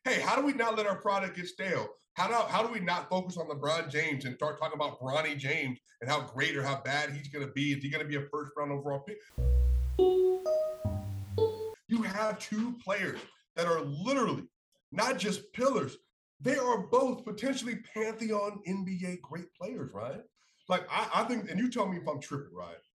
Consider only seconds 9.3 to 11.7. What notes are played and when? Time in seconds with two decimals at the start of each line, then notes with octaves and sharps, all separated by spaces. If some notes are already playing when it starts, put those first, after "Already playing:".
9.38 B1
9.99 F#4
10.46 D#5
10.85 G2
11.38 A4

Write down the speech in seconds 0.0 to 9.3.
Hey, how do we not let our product get stale? How do, how do we not focus on LeBron James and start talking about Bronny James and how great or how bad he's going to be? Is he going to be a first round overall pick?